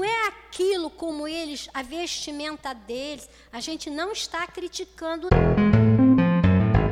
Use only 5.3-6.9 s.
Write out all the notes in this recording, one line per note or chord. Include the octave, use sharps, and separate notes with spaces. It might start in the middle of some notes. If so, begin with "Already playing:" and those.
E1
G#3
A2
C4
F3
F#2
A2
G#1